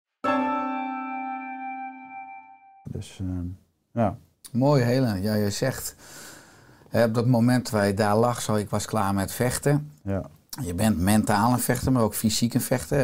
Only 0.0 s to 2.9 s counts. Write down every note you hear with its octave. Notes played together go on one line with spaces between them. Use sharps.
C4 D4 C#5 D5 G5 A5 E6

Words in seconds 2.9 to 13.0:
Dus ehm, ja. Mooi, Helen. Ja, je zegt, hè, op dat moment waar je daar lag, zo, ik was klaar met vechten. ja. Je bent mentaal een vechter, maar ook fysiek een vechter.